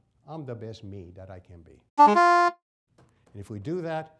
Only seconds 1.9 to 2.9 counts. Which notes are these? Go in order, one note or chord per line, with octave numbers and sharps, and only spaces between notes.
D4
G#3
F4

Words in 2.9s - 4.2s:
And if we do that,